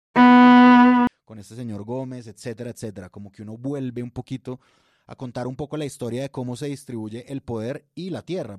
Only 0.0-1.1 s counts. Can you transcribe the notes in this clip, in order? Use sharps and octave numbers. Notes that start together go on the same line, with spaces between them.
B3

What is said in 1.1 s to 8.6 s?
con este señor Gómez, etcétera, etcétera, como que uno vuelve un poquito a contar un poco la historia de cómo se distribuye el poder y la tierra,